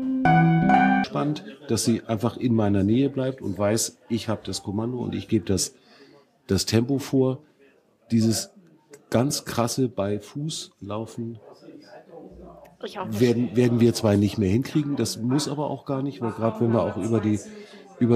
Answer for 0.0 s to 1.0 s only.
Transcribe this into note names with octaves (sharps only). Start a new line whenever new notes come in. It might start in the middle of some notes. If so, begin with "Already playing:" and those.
Already playing: C4
E3 F#5
G3 C4
F#5
G5